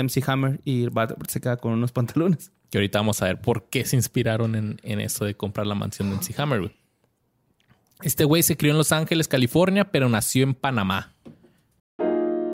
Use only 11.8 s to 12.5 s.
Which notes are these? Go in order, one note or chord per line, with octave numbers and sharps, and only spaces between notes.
F#3 A#3 D#4 F4 G#4